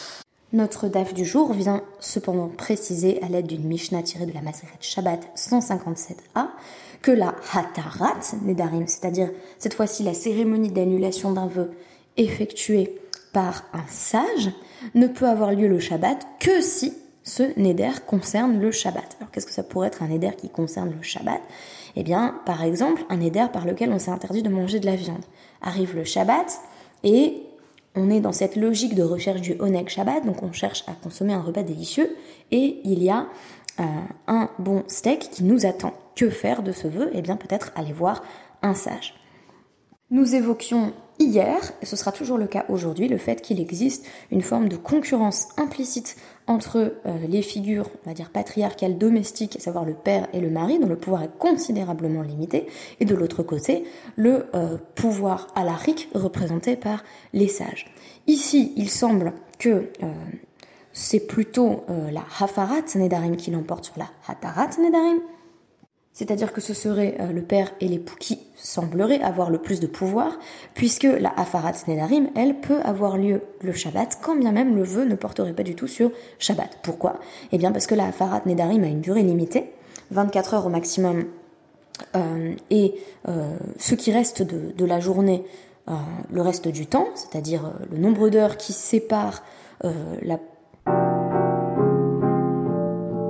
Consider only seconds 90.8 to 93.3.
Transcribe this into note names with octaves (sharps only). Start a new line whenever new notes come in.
C3 F3 A#3 D4 F#4
C3 F3 A#3 D4 F#4
C#3 F3 G#3 C4
C#3 F3 G#3 C4
A#2 F3 A3 D4
A#2 F3 A3 D4